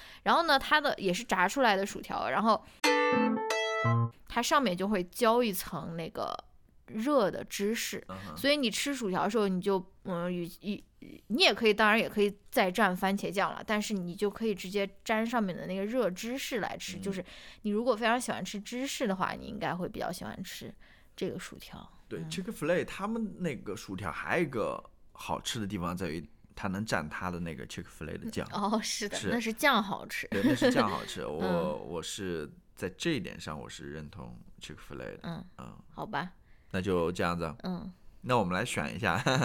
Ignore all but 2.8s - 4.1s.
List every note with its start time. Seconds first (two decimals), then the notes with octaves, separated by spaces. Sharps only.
2.84 D4 A4 B4
3.12 A3 C4
3.36 A4
3.50 E5
3.84 A#2 C6